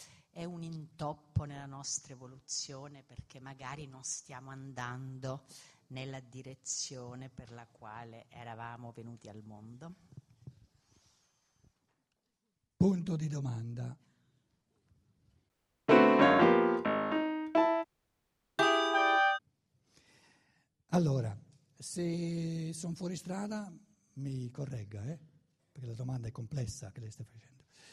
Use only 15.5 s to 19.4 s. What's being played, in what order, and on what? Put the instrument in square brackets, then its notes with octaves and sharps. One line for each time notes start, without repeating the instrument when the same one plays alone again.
[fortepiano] D3 A3 B3 C4 F#4
G#1 F#2 D3 C#5 F5
F3 A#3 B3 G4
G#1
D#4
E4 A5
[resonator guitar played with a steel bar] E4 G4 G#4 [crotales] D#6 G6
[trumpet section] D5 G5